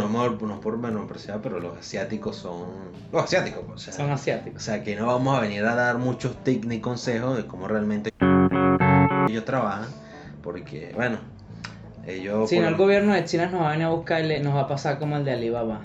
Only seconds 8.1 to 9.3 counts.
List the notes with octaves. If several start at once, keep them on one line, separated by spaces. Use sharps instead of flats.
F#2 C#3 F#3
F#2 C#3 F#3
F#2 C#3 F#3 A4
C#3 F#3